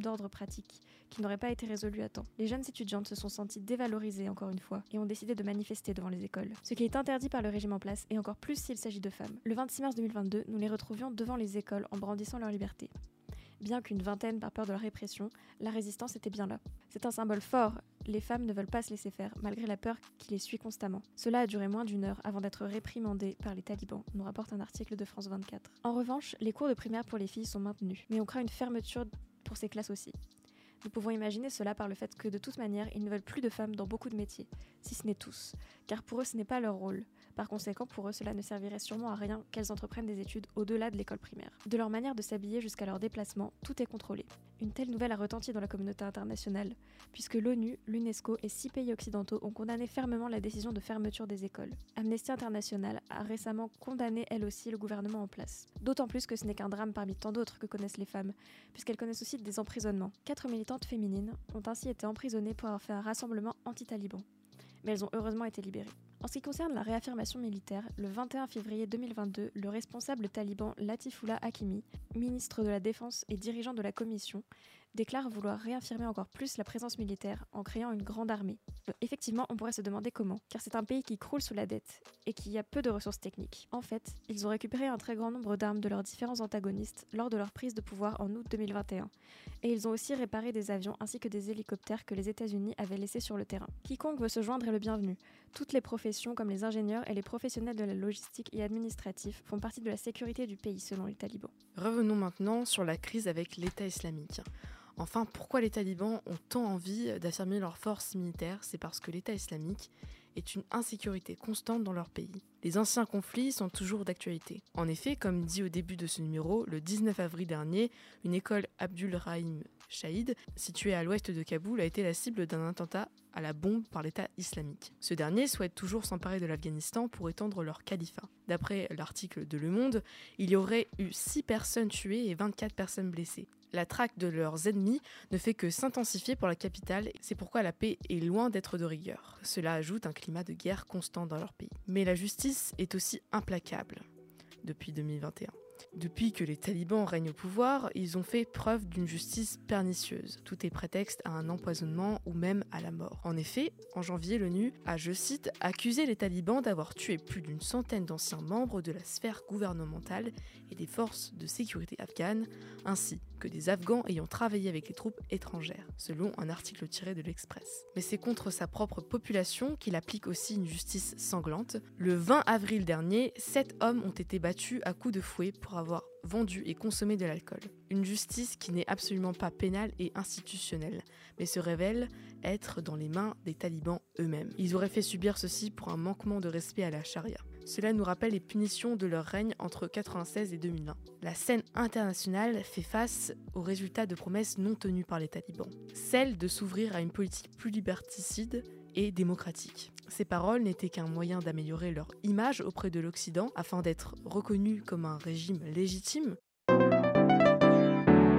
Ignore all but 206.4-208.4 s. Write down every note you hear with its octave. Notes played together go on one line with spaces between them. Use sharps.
B2 F#3 C4 E4 C5
C5
E5
D5
D3 G3 C4 E4 D5
F#5
E5
D5
D3 G3 C4 E4 D5
E2 D3 F#3 A3 D4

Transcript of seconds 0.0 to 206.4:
d'ordre pratique qui n'auraient pas été résolus à temps. Les jeunes étudiantes se sont senties dévalorisées encore une fois et ont décidé de manifester devant les écoles, ce qui est interdit par le régime en place et encore plus s'il s'agit de femmes. Le 26 mars 2022, nous les retrouvions devant les écoles en brandissant leur liberté. Bien qu'une vingtaine par peur de la répression, la résistance était bien là. C'est un symbole fort, les femmes ne veulent pas se laisser faire, malgré la peur qui les suit constamment. Cela a duré moins d'une heure avant d'être réprimandé par les talibans, nous rapporte un article de France 24. En revanche, les cours de primaire pour les filles sont maintenus, mais on craint une fermeture pour ces classes aussi. Nous pouvons imaginer cela par le fait que de toute manière, ils ne veulent plus de femmes dans beaucoup de métiers, si ce n'est tous, car pour eux ce n'est pas leur rôle. Par conséquent, pour eux, cela ne servirait sûrement à rien qu'elles entreprennent des études au-delà de l'école primaire. De leur manière de s'habiller jusqu'à leur déplacement, tout est contrôlé. Une telle nouvelle a retenti dans la communauté internationale, puisque l'ONU, l'UNESCO et six pays occidentaux ont condamné fermement la décision de fermeture des écoles. Amnesty International a récemment condamné elle aussi le gouvernement en place. D'autant plus que ce n'est qu'un drame parmi tant d'autres que connaissent les femmes, puisqu'elles connaissent aussi des emprisonnements. Quatre militantes féminines ont ainsi été emprisonnées pour avoir fait un rassemblement anti-taliban mais elles ont heureusement été libérées. En ce qui concerne la réaffirmation militaire, le 21 février 2022, le responsable taliban Latifullah Hakimi, ministre de la Défense et dirigeant de la commission, déclare vouloir réaffirmer encore plus la présence militaire en créant une grande armée. Euh, effectivement, on pourrait se demander comment, car c'est un pays qui croule sous la dette et qui a peu de ressources techniques. En fait, ils ont récupéré un très grand nombre d'armes de leurs différents antagonistes lors de leur prise de pouvoir en août 2021, et ils ont aussi réparé des avions ainsi que des hélicoptères que les États-Unis avaient laissés sur le terrain. Quiconque veut se joindre est le bienvenu. Toutes les professions, comme les ingénieurs et les professionnels de la logistique et administratif, font partie de la sécurité du pays selon les talibans. Revenons maintenant sur la crise avec l'État islamique. Enfin, pourquoi les talibans ont tant envie d'affirmer leur force militaire C'est parce que l'État islamique est une insécurité constante dans leur pays. Les anciens conflits sont toujours d'actualité. En effet, comme dit au début de ce numéro, le 19 avril dernier, une école Abdul Rahim Shahid, située à l'ouest de Kaboul, a été la cible d'un attentat à la bombe par l'État islamique. Ce dernier souhaite toujours s'emparer de l'Afghanistan pour étendre leur califat. D'après l'article de Le Monde, il y aurait eu 6 personnes tuées et 24 personnes blessées. La traque de leurs ennemis ne fait que s'intensifier pour la capitale, c'est pourquoi la paix est loin d'être de rigueur. Cela ajoute un climat de guerre constant dans leur pays. Mais la justice est aussi implacable depuis 2021. Depuis que les talibans règnent au pouvoir, ils ont fait preuve d'une justice pernicieuse. Tout est prétexte à un empoisonnement ou même à la mort. En effet, en janvier, l'ONU a, je cite, accusé les talibans d'avoir tué plus d'une centaine d'anciens membres de la sphère gouvernementale et des forces de sécurité afghanes, ainsi que des Afghans ayant travaillé avec les troupes étrangères, selon un article tiré de l'Express. Mais c'est contre sa propre population qu'il applique aussi une justice sanglante. Le 20 avril dernier, sept hommes ont été battus à coups de fouet avoir vendu et consommé de l'alcool. Une justice qui n'est absolument pas pénale et institutionnelle, mais se révèle être dans les mains des talibans eux-mêmes. Ils auraient fait subir ceci pour un manquement de respect à la charia. Cela nous rappelle les punitions de leur règne entre 1996 et 2001. La scène internationale fait face aux résultats de promesses non tenues par les talibans. Celle de s'ouvrir à une politique plus liberticide et démocratique. Ces paroles n'étaient qu'un moyen d'améliorer leur image auprès de l'Occident afin d'être reconnus comme un régime légitime.